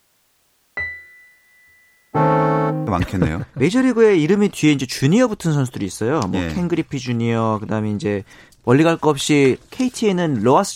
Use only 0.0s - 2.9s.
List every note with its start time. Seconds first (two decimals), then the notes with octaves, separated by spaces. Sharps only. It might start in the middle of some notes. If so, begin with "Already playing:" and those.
0.77 B6
2.15 D#3 A3 C4 C#4 A4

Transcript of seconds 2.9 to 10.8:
많겠네요. 메이저리그에 이름이 뒤에 이제 주니어 붙은 선수들이 있어요. 뭐 예. 켄 그리피 주니어, 그다음에 이제 멀리 갈거 없이 KT에는 로하스